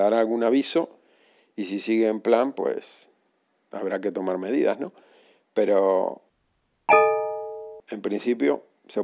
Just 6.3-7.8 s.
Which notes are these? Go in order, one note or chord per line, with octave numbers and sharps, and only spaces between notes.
A4 D#5 G#5 A#5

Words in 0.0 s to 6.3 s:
dará algún aviso y si sigue en plan, pues habrá que tomar medidas, ¿no? Pero